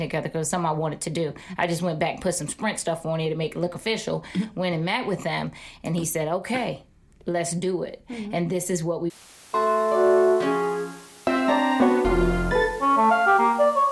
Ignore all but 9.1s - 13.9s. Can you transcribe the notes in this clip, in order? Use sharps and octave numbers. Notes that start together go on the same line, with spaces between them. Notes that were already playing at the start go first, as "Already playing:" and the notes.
A3 F#4 C6
F#4 D5
F3 C#4 G#4
C4 F4 E5
D4 C#5 D5 A#5
B3 D4 F#4 C#5
F1 F4
A4 B4 A6
C#4
A3
F5
G4
A#3
D5
C#5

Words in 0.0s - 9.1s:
together because something I wanted to do. I just went back, put some sprint stuff on it to make it look official. went and met with them, and he said, okay let's do it mm-hmm. and this is what we